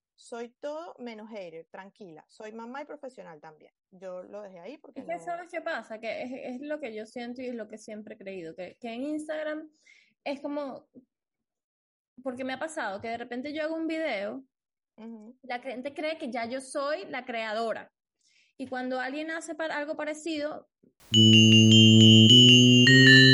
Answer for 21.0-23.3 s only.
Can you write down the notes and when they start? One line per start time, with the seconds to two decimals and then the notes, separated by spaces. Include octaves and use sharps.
21.14 A2 F#7
21.33 F7
21.52 F7
21.72 G7
22.01 F#7
22.30 B2 F#7
22.49 F7
22.87 C3 A#6
23.07 A6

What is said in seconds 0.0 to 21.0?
Soy todo menos hater, tranquila. Soy mamá y profesional también. Yo lo dejé ahí porque... Es que sabes qué pasa, que es, lo que yo siento y es lo que siempre he creído, que, en Instagram es como... Porque me ha pasado que de repente yo hago un video, la gente cree que ya yo soy la creadora. Y cuando alguien hace algo parecido,